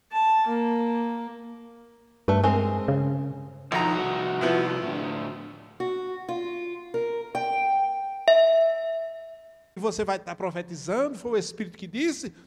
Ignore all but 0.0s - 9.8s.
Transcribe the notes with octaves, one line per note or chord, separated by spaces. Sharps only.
A5
A#3
G2 A3 B4
G#3 C4 A#4
C#3
B1 D#3 F3 A#5
C2 F#4
F3 B3 E4
A2 D3
F#4
F4
A#4
G5
E5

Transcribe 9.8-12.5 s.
você vai estar profetizando. Foi o Espírito que disse?